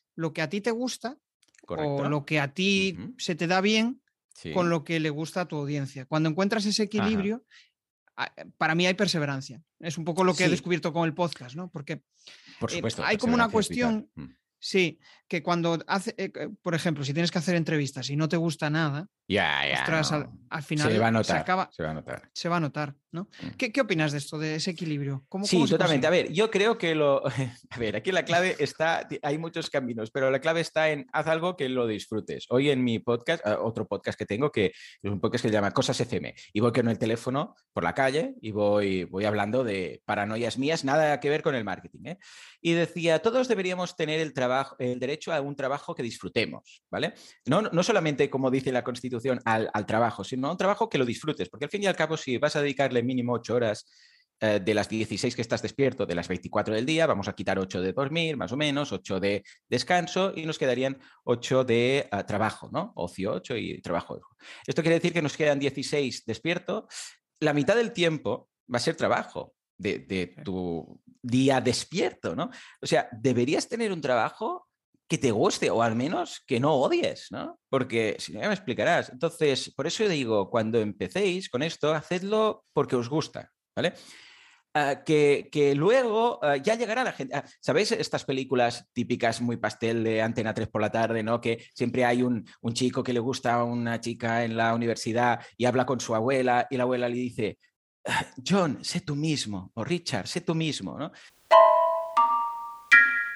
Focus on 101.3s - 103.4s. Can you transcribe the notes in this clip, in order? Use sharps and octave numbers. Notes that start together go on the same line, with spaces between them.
D#5 E5 A5 B5 C6
A#5 D6
F6 G#6 A#6 B6 D7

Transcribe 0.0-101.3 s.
lo que a ti te gusta Correcto. o lo que a ti se te da bien Sí. con lo que le gusta a tu audiencia. Cuando encuentras ese equilibrio, para mí hay perseverancia. Es un poco lo que he descubierto con el podcast, ¿no? Porque Por eh, hay como una cuestión-. Mm. sí, que cuando hace, eh, eh, por ejemplo, si tienes que hacer entrevistas y no te gusta nada, Ya, ya. ostras, no. al, al final se va a notar. acaba, Se va a notar. se va a notar, ¿no? Mm. ¿Qué, qué opinas de esto, de ese equilibrio? ¿Cómo, Sí, cómo totalmente. A ver, yo creo que lo. A ver, aquí la clave está. Hay muchos caminos, pero la clave está en haz algo que lo disfrutes. Hoy en mi podcast, eh, otro podcast que tengo, que es un podcast que se llama Cosas FM, y voy con el teléfono por la calle y voy, voy hablando de paranoias mías, nada que ver con el marketing. ¿eh? Y decía, todos deberíamos tener el, trabajo, el derecho a un trabajo que disfrutemos, ¿vale? No, no solamente, como dice la Constitución, al, al trabajo, sino a un trabajo que lo disfrutes, porque al fin y al cabo, si vas a dedicarle mínimo ocho horas eh, de las 16 que estás despierto, de las 24 del día, vamos a quitar 8 de dormir, más o menos, 8 de descanso y nos quedarían 8 de eh, trabajo, ¿no? Ocio 8 y trabajo. Esto quiere decir que nos quedan 16 despierto. La mitad del tiempo va a ser trabajo de, de tu día despierto, ¿no? O sea, deberías tener un trabajo que te guste o al menos que no odies, ¿no? Porque si no, ya me explicarás. Entonces, por eso digo, cuando empecéis con esto, hacedlo porque os gusta, ¿vale? Ah, que, que luego ah, ya llegará la gente. Ah, ¿Sabéis estas películas típicas muy pastel de Antena 3 por la tarde, ¿no? Que siempre hay un, un chico que le gusta a una chica en la universidad y habla con su abuela y la abuela le dice, "Ah, John, sé tú mismo, o Richard, sé tú mismo, ¿no?